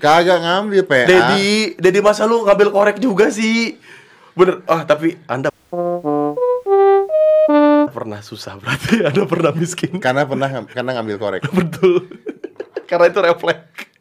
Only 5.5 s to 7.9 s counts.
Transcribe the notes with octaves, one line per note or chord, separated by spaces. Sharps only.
F3
D3
B4
G4
D#5
D4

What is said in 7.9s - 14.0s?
pernah susah berarti. Anda pernah miskin. Karena pernah karena ngambil korek. Betul. Karena itu refleks.